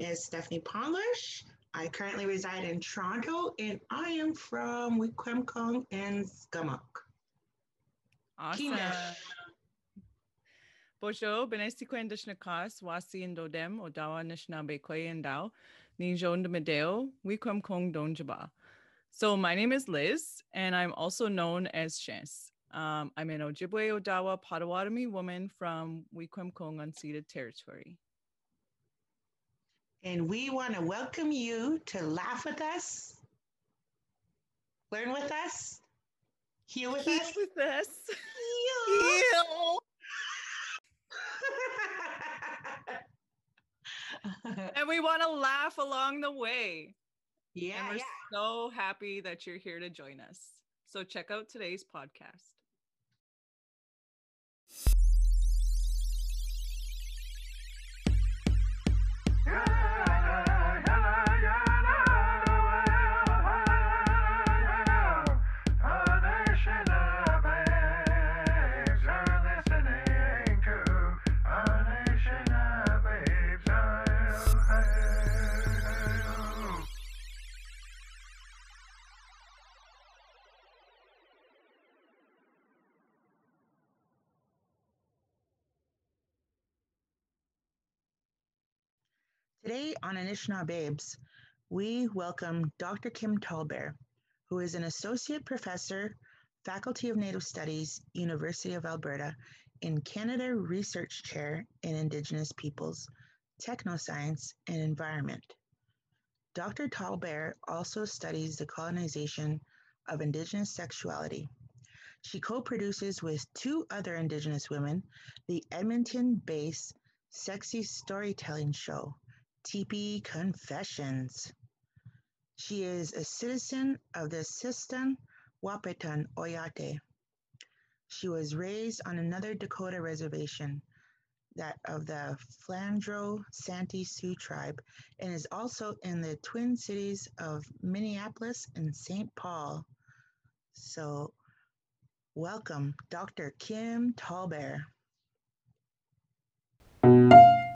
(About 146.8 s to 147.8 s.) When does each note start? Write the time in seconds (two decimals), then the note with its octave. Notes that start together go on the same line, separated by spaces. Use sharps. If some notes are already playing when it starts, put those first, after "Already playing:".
147.03 B2
147.31 F5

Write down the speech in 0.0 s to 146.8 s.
is Stephanie Ponglish. I currently reside in Toronto, and I am from Wikwemikong and Skamak. Awesome. Kimesh. Bojo, benesti kwen dishnakas, wasi and dodem, odawa nishnabe kwe and dao, Nijon de medeo, wikwam kong don jaba. So my name is Liz, and I'm also known as Shans. Um, I'm an Ojibwe Odawa Potawatomi woman from Wikwem Kong unceded territory. And we want to welcome you to laugh with us, learn with us, heal with us, Heal us. with us. Heal. Heal. And we want to laugh along the way. Yeah. and yeah, we're yeah. so happy that you're here to join us. So check out today's podcast. Today on Anishinaabe Babes, we welcome Dr. Kim Tallbear, who is an associate professor, Faculty of Native Studies, University of Alberta, in Canada Research Chair in Indigenous Peoples, Technoscience, and Environment. Dr. Tallbear also studies the colonization of Indigenous sexuality. She co produces with two other Indigenous women the Edmonton based Sexy Storytelling Show, Tipi Confessions. She is a citizen of the Sisseton Wahpeton Oyate. She was raised on another Dakota reservation, that of the Flandreau Santee Sioux tribe, and is also in the twin cities of Minneapolis and St. Paul. So, welcome, Dr. Kim Tallbear.